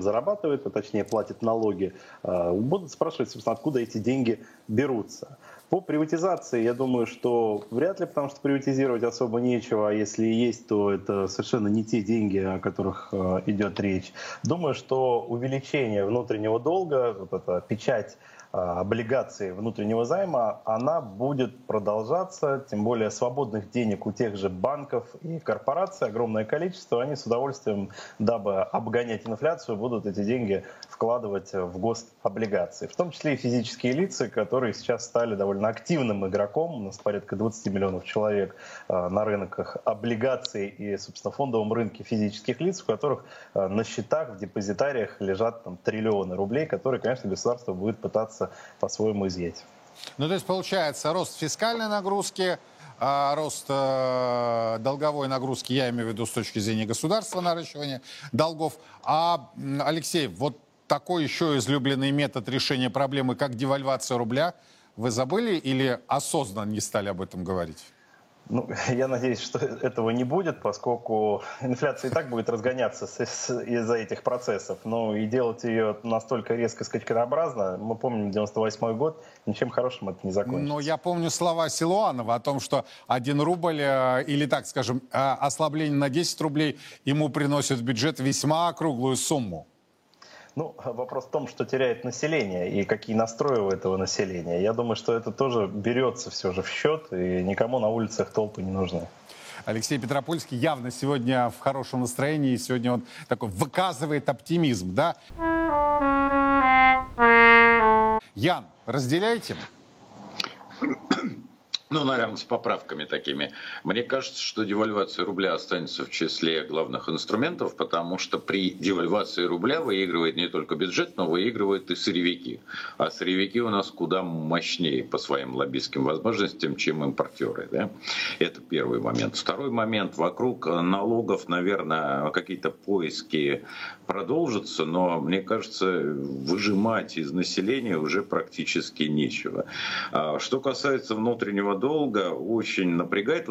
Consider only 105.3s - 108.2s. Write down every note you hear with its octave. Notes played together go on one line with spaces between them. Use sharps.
E4
D4
C#4
C#4
C4
A#3
A3